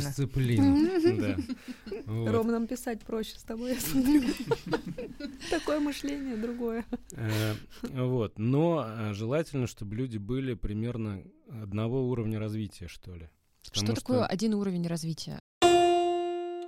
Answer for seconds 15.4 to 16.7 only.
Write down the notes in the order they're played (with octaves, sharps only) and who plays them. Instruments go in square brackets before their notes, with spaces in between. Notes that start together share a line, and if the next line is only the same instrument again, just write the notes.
[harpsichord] F4